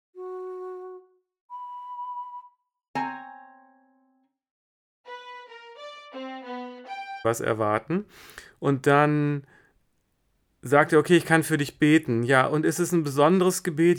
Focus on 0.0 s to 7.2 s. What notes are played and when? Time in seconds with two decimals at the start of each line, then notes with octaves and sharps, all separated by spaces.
0.15 F#4
1.50 B5
2.95 C4 C#5 G#5 A#5
5.05 B4
5.48 A#4
5.78 D5
6.12 C4
6.44 B3
6.87 G5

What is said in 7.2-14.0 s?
was erwarten. Und dann sagt er, okay, ich kann für dich beten. Ja, und ist es ein besonderes Gebet?